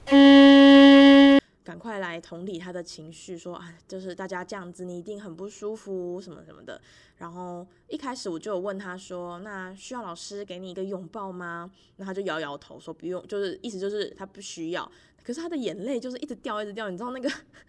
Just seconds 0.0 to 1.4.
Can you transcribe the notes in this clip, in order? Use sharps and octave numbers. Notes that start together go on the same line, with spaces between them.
C#4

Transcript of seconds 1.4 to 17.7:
赶快来同理他的情绪，说啊，就是大家这样子，你一定很不舒服，什么什么的。然后一开始我就有问他说，那需要老师给你一个拥抱吗？那他就摇摇头说不用，就是意思就是他不需要。可是他的眼泪就是一直掉，一直掉，你知道那个